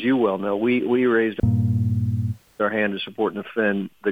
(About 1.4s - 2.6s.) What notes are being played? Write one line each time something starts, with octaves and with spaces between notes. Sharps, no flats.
G2 A#2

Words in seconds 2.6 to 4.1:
our hand to support and defend the